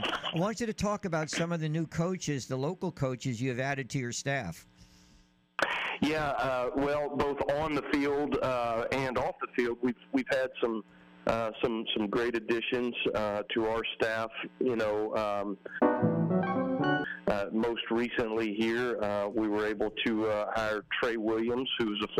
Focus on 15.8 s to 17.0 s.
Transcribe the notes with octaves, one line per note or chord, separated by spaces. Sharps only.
B3 D4 D#4 F#4
A2 E3
F#3 E5
G5 C#6
C4
D3 C#4 F#4 F#6